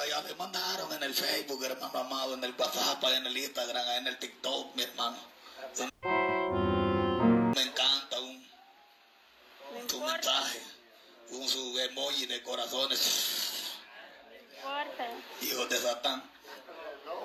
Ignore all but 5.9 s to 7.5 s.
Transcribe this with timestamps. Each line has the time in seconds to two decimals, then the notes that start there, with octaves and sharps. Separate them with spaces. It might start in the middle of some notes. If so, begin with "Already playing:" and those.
6.05 F#3 E4 C5
6.51 E2 G2 C4 F4
7.19 A#2 F#3 A#3 D#4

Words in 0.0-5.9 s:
allá le mandaron en el Facebook, hermano amado, en el WhatsApp, en el Instagram, en el TikTok, mi hermano. Un